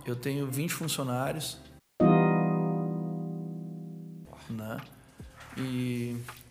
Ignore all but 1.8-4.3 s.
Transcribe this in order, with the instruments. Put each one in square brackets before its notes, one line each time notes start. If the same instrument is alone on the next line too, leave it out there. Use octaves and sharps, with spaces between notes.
[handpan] E3 G3 B3 D#4 F4 D#5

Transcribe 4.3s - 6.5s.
né? E